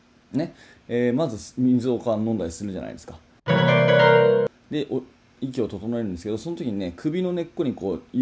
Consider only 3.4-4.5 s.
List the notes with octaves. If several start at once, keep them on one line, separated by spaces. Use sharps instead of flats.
C3 E3 G3 A#3 B4 C#5
B4 C#5
C5 D5
B4 C#5
A#4 C5